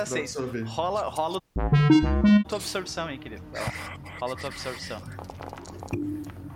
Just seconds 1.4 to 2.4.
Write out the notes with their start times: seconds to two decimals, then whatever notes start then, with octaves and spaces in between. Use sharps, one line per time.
1.56 A1
1.72 D3
1.90 D#4
2.03 C#2
2.24 G#3